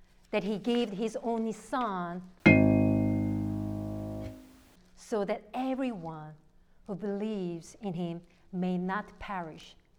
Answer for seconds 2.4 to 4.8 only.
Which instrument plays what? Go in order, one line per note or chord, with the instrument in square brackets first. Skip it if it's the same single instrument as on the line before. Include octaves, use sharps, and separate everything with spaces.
[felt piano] G#1 C7 D#7